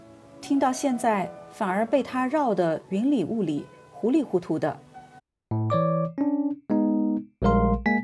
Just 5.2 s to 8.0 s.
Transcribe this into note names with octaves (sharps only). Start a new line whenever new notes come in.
A2
E3 C#5 D5 D6
C#4 D4
G#3 B3 D#4
A#1 G3 G#3 A#4 F5 C6
G#3 A#3 G#5 B6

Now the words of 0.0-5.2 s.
听到现在反而被他绕得云里雾里、糊里糊涂的，